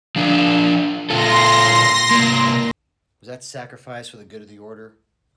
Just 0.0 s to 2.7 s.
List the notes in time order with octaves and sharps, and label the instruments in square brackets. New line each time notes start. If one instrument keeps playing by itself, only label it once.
[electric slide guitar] F3 D4
[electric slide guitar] A#2 F4 A4 [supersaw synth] C6 A#6
[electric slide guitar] C3 A#3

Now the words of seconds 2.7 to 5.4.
Was that sacrifice for the good of the order?